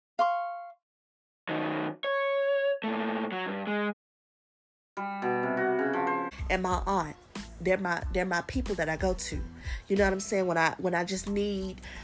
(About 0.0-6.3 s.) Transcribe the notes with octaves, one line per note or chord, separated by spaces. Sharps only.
F5 C6 C#6
D#3 F#3
C#5
A#2 A3
F#3
G2
G#3
G3
B2
C3
F#4
C#3
F3
C5